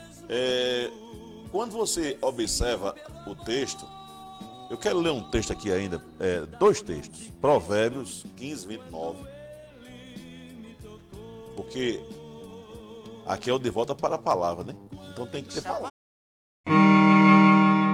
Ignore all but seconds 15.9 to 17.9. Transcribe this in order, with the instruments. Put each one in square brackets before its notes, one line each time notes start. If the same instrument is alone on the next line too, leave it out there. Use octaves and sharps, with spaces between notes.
[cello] D#3 G3